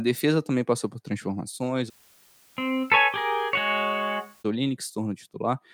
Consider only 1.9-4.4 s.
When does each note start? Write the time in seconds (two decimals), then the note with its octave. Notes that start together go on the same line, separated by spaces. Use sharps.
2.58 C4
2.92 A4 B4 C#5 G#5
3.14 G4 G#4 A#4
3.53 G#3 F#4 C#5